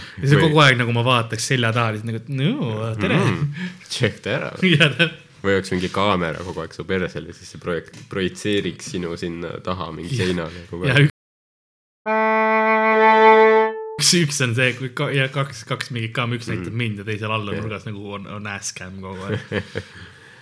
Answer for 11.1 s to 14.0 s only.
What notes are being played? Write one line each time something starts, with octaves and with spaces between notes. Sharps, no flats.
A3
A4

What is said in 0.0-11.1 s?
ja siis kogu aeg nagu ma vaataks selja taha lihtsalt nagu, et no tere mm. Check ta ära. ja, või oleks mingi kaamera kogu aeg su persele, siis see projekt projitseeriks sinu sinna taha mingi seinale kogu ja aeg.